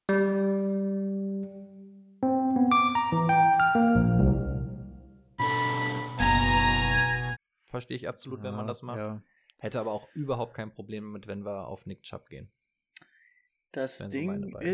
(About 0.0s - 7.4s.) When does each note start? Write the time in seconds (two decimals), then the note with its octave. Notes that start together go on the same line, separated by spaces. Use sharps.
0.09 G3
2.23 C4
2.56 B3
2.72 D6
2.95 A#5
3.12 E3
3.29 G5
3.60 F6
3.75 A#3
3.95 A#1
4.19 C2
5.39 B2 D4 A4 B5
6.20 F#1 B2 B3 D#4 G#5 A#5